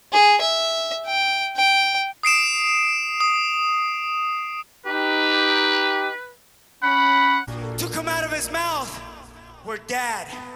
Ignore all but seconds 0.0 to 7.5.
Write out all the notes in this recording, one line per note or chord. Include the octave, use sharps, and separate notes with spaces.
G#4
E5
G5
G5
D#6 C7 D7 E7
D#6
D#4 G4 B4
C#4 F#5 B5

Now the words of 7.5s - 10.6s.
to come out of his mouth were dad.